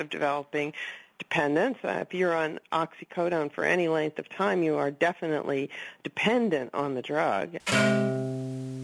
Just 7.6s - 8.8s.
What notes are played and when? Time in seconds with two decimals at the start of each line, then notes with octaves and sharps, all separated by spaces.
7.67 G3
7.72 C3 G#3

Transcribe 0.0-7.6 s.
of developing dependence. Uh, if you're on oxycodone for any length of time, you are definitely dependent on the drug.